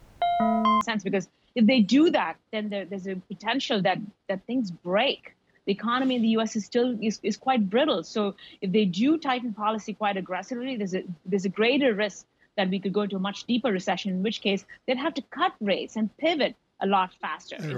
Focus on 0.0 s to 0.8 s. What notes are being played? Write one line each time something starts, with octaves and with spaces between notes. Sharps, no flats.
F5
A3
C6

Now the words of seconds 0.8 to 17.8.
sense because if they do that, then there, there's a potential that that things break. The economy in the U.S. is still is, is quite brittle. So if they do tighten policy quite aggressively, there's a there's a greater risk that we could go into a much deeper recession. In which case, they'd have to cut rates and pivot a lot faster. There